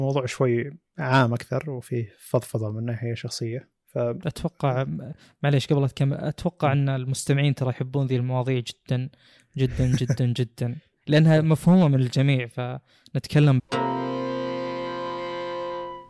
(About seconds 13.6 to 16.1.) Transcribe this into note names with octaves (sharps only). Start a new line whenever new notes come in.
C3 F3 A#3 C5 B5